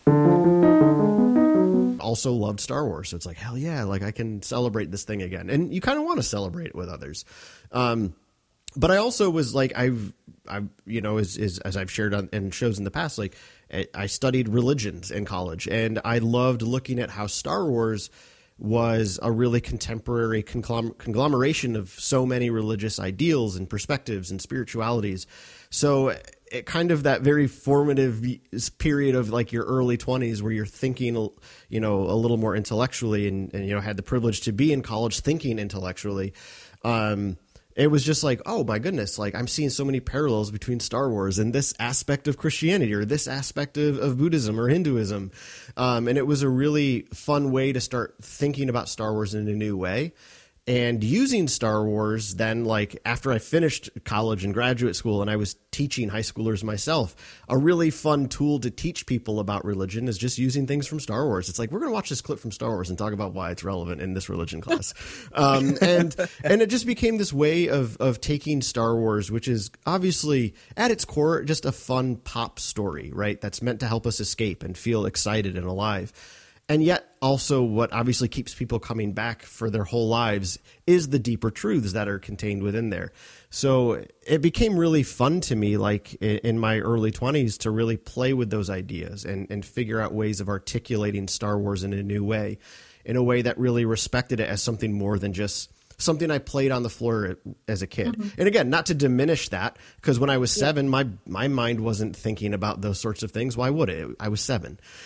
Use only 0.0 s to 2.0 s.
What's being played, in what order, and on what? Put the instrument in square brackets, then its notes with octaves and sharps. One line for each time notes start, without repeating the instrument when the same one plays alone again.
[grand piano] D3
F3
F3
D#4
D3
G#3
B3
D#4
F#3
B3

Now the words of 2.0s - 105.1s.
also loved Star Wars. So it's like, hell yeah, like I can celebrate this thing again. And you kind of want to celebrate it with others. Um, but I also was like, I've, I, you know, as, as, as I've shared on in shows in the past, like I studied religions in college and I loved looking at how Star Wars was a really contemporary conglomeration of so many religious ideals and perspectives and spiritualities. So it kind of that very formative period of like your early 20s where you're thinking you know a little more intellectually and, and you know had the privilege to be in college thinking intellectually um, it was just like, oh my goodness, like I'm seeing so many parallels between Star Wars and this aspect of Christianity or this aspect of, of Buddhism or Hinduism. Um, and it was a really fun way to start thinking about Star Wars in a new way and using Star Wars then like after I finished college and graduate school and I was teaching high schoolers myself a really fun tool to teach people about religion is just using things from Star Wars. It's like we're going to watch this clip from Star Wars and talk about why it's relevant in this religion class. Um, and and it just became this way of of taking Star Wars which is obviously at its core just a fun pop story right? That's meant to help us escape and feel excited and alive and yet, also, what obviously keeps people coming back for their whole lives is the deeper truths that are contained within there. So it became really fun to me, like in my early 20s, to really play with those ideas and, and figure out ways of articulating Star Wars in a new way, in a way that really respected it as something more than just something I played on the floor as a kid. Mm-hmm. And again, not to diminish that, because when I was seven, yeah. my my mind wasn't thinking about those sorts of things. Why would it? I was seven.